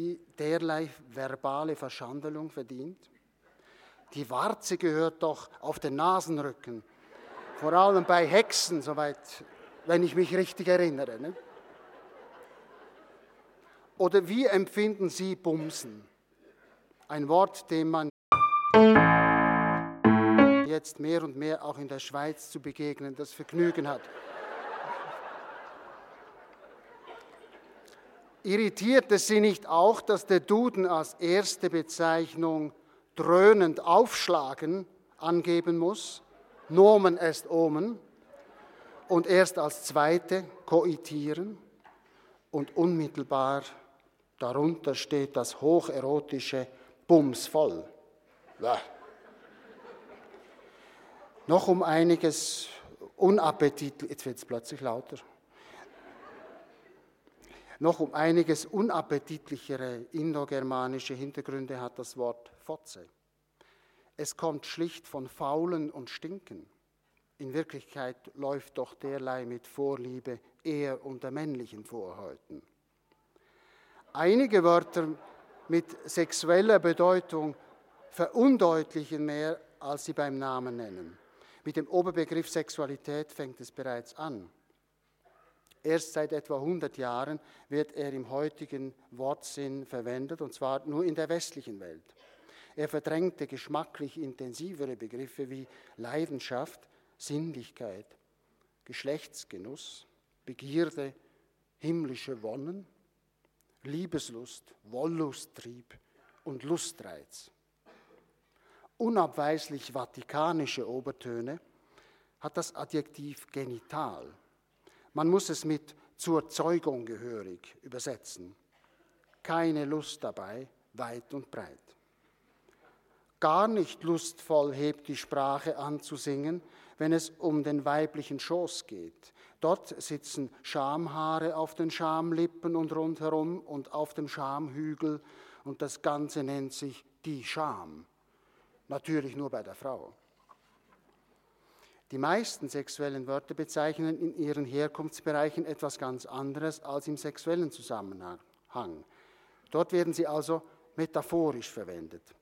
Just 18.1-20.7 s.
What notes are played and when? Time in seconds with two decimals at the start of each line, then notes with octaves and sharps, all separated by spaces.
18.32 D6
18.74 A3
18.95 A1
20.05 A2
20.38 C#4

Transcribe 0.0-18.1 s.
die, derlei verbale Verschandelung verdient? Die Warze gehört doch auf den Nasenrücken, vor allem bei Hexen, soweit, wenn ich mich richtig erinnere. Ne? Oder wie empfinden Sie Bumsen? Ein Wort, dem man